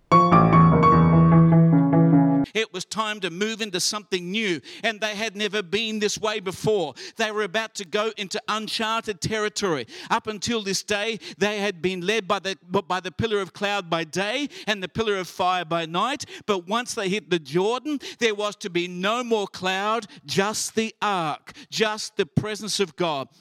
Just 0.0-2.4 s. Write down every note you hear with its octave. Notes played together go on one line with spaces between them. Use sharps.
F3 C#6
A1 D6
E2 C#6
F#1
C#6
E2
E3
E3
E3
C#3
E3
C#3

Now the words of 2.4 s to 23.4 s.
It was time to move into something new, and they had never been this way before. They were about to go into uncharted territory. Up until this day, they had been led by the, by the pillar of cloud by day and the pillar of fire by night, but once they hit the Jordan, there was to be no more cloud, just the ark, just the presence of God.